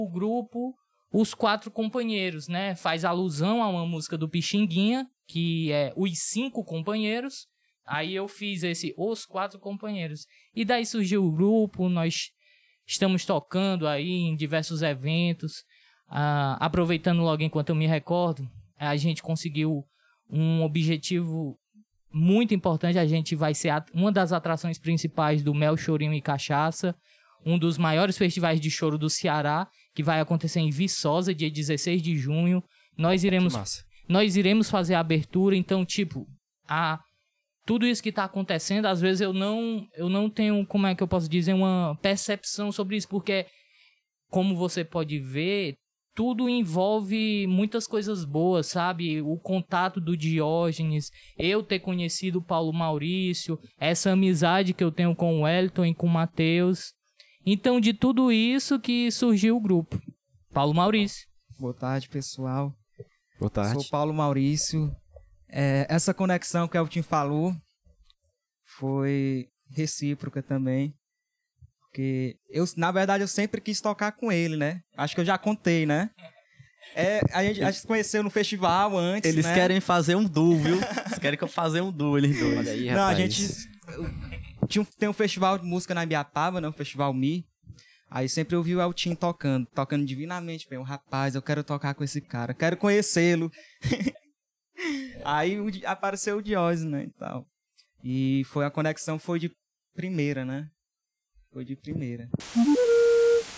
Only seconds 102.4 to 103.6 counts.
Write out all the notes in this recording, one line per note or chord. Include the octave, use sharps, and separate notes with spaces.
A#3
D4
B4
A#4